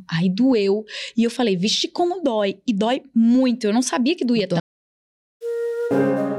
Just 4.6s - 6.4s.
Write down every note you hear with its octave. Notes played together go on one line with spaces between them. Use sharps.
A#4
C#3 G3 G#3 C5
D#5